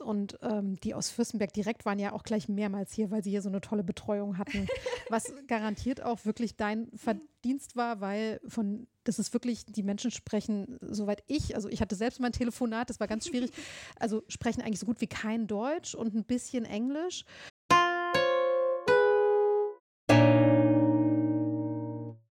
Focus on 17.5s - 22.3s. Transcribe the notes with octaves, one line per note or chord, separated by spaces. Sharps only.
F4
C5 C#5
G#4 B4
A#2 D4 D#4 C#5 E5 G#5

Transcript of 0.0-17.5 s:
Und ähm, die aus Fürstenberg direkt waren ja auch gleich mehrmals hier, weil sie hier so eine tolle Betreuung hatten. was garantiert auch wirklich dein Verdienst war, weil von das ist wirklich, die Menschen sprechen, soweit ich, also ich hatte selbst mein Telefonat, das war ganz schwierig, also sprechen eigentlich so gut wie kein Deutsch und ein bisschen Englisch.